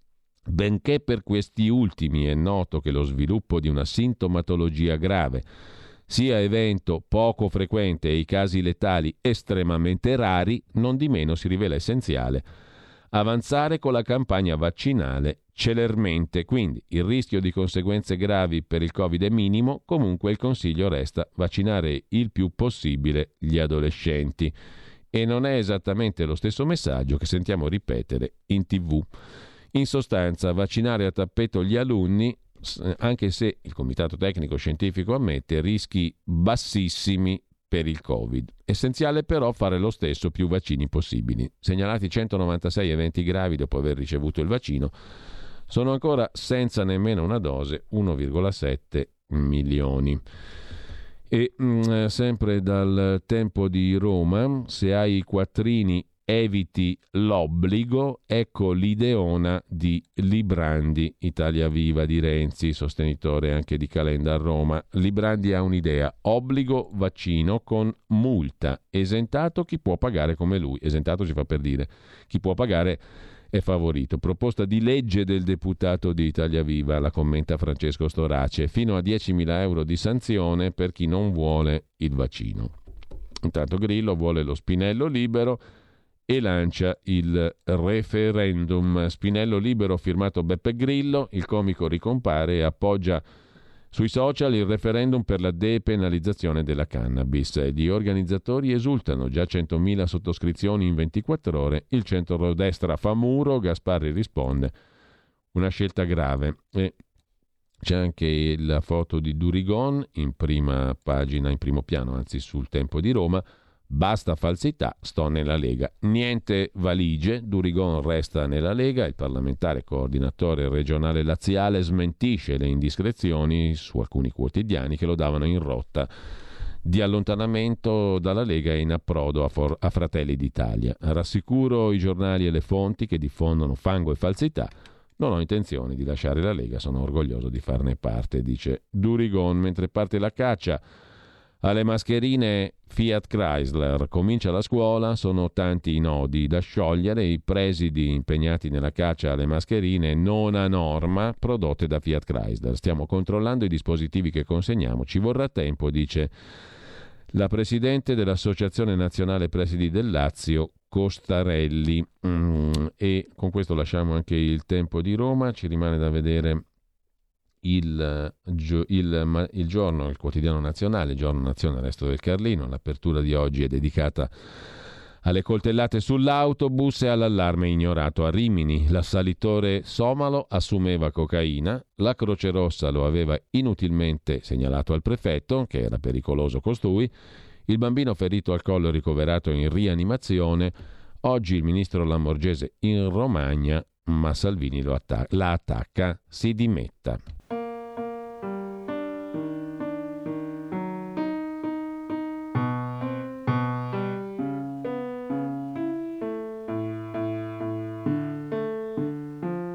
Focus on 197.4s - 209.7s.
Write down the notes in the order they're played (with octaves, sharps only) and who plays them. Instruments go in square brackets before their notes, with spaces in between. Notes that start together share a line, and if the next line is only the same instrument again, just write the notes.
[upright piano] A#3
A#3
G3
D4
D#3
D4
D#3
F#3
D#4
D#4
D#4
B2
C4
B2
G3
C#3
B3
C#3
E4
A3
A2
A2
A2
D3
A3
D3
F3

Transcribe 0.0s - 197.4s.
benché per questi ultimi è noto che lo sviluppo di una sintomatologia grave sia evento poco frequente e i casi letali estremamente rari, non di meno si rivela essenziale avanzare con la campagna vaccinale celermente, quindi il rischio di conseguenze gravi per il Covid è minimo, comunque il consiglio resta vaccinare il più possibile gli adolescenti. E non è esattamente lo stesso messaggio che sentiamo ripetere in tv. In sostanza, vaccinare a tappeto gli alunni, anche se il Comitato Tecnico Scientifico ammette rischi bassissimi per il Covid. Essenziale però fare lo stesso più vaccini possibili. Segnalati 196 eventi gravi dopo aver ricevuto il vaccino, sono ancora senza nemmeno una dose 1,7 milioni. E mh, mm, sempre dal tempo di Roma, se hai i quattrini eviti l'obbligo, ecco l'ideona di Librandi, Italia Viva di Renzi, sostenitore anche di Calenda a Roma. Librandi ha un'idea, obbligo vaccino con multa, esentato chi può pagare come lui, esentato si fa per dire, chi può pagare è favorito. Proposta di legge del deputato di Italia Viva, la commenta Francesco Storace, fino a 10.000 euro di sanzione per chi non vuole il vaccino. Intanto Grillo vuole lo spinello libero e lancia il referendum. Spinello libero firmato Beppe Grillo, il comico ricompare e appoggia sui social il referendum per la depenalizzazione della cannabis. Gli organizzatori esultano, già 100.000 sottoscrizioni in 24 ore, il centro-destra fa muro, Gasparri risponde, una scelta grave. E c'è anche la foto di Durigon in prima pagina, in primo piano, anzi sul tempo di Roma, Basta falsità, sto nella Lega. Niente valigie, Durigon resta nella Lega, il parlamentare coordinatore regionale laziale smentisce le indiscrezioni su alcuni quotidiani che lo davano in rotta di allontanamento dalla Lega e in approdo a, For- a Fratelli d'Italia. Rassicuro i giornali e le fonti che diffondono fango e falsità. Non ho intenzione di lasciare la Lega, sono orgoglioso di farne parte, dice Durigon, mentre parte la caccia alle mascherine Fiat Chrysler comincia la scuola, sono tanti i nodi da sciogliere, i presidi impegnati nella caccia alle mascherine non a norma prodotte da Fiat Chrysler. Stiamo controllando i dispositivi che consegniamo, ci vorrà tempo, dice la presidente dell'Associazione Nazionale Presidi del Lazio, Costarelli. Mm, e con questo lasciamo anche il tempo di Roma, ci rimane da vedere il, il, il, giorno, il quotidiano nazionale, il giorno nazione, resto del Carlino. L'apertura di oggi è dedicata alle coltellate sull'autobus e all'allarme ignorato a Rimini. L'assalitore somalo assumeva cocaina, la Croce Rossa lo aveva inutilmente segnalato al prefetto, che era pericoloso costui, il bambino ferito al collo ricoverato in rianimazione, oggi il ministro Lamorgese in Romagna, ma Salvini attac- la attacca, si dimetta